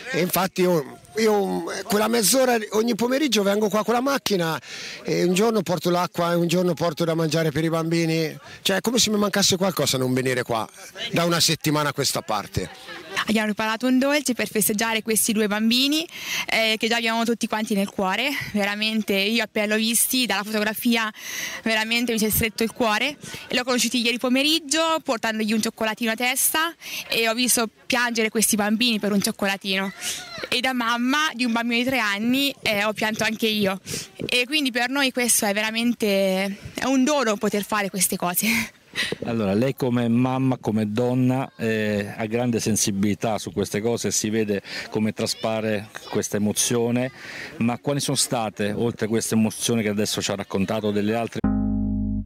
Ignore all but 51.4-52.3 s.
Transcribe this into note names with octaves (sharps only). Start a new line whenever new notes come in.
G1 G#3 C4